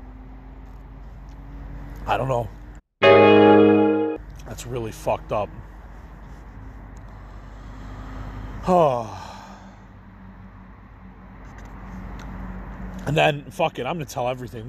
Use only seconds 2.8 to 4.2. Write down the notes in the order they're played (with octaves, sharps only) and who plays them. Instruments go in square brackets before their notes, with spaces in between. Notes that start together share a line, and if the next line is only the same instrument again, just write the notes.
[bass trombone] G#2 [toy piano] G4 C#5 E5 [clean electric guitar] G#4 [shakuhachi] A#4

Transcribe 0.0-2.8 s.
I don't know.